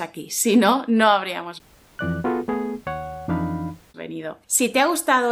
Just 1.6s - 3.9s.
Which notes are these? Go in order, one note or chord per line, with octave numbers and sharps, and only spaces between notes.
F2 E3 D5 F#6
B3 F4 F#4 G#4 A4 B4
A3 B3 G#4
D#2 C#5 F#5
F2 E3 D4 D#4 F5 B5